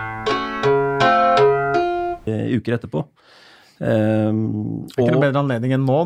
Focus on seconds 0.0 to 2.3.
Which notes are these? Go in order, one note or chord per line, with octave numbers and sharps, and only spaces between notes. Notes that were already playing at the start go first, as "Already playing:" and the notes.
Already playing: A2
A3 C#4 F#4
C#3
A3 C4 F4
C#3
F4